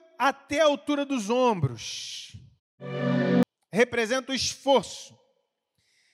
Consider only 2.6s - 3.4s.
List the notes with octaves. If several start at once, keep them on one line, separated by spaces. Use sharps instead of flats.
C#3 F#3 B3 D5